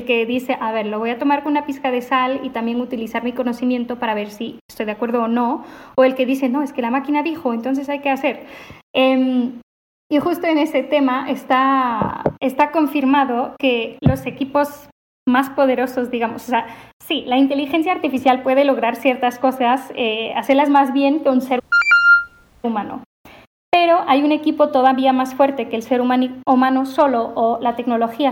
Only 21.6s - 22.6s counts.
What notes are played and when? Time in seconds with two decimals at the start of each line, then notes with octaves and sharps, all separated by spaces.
21.72 F6
21.82 D7
21.91 F6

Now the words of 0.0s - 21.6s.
que dice, a ver, lo voy a tomar con una pizca de sal y también utilizar mi conocimiento para ver si estoy de acuerdo o no, o el que dice, no, es que la máquina dijo, entonces hay que hacer. Em, y justo en ese tema está, está confirmado que los equipos más poderosos, digamos, o sea, sí, la inteligencia artificial puede lograr ciertas cosas, eh, hacerlas más bien que un ser